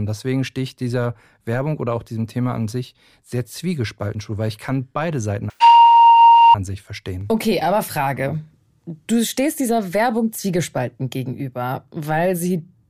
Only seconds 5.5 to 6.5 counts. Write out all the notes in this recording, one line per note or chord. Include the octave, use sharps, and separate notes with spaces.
A#5